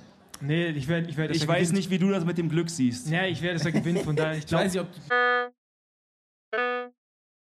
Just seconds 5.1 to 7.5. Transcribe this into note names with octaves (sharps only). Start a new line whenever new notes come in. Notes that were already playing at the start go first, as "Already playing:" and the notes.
Already playing: B3
A3
B3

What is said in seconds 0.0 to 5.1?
Nee, ich werde, ich werde, Ich weiß nicht, wie du das mit dem Glück siehst. Ja, ich werde das ja gewinnen, von daher, ich Ich glaube, weiß nicht, ob du